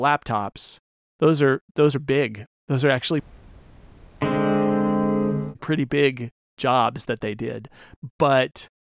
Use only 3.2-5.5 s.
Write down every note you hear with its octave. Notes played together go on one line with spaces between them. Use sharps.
D3 G#3 C4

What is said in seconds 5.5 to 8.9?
pretty big jobs that they did. But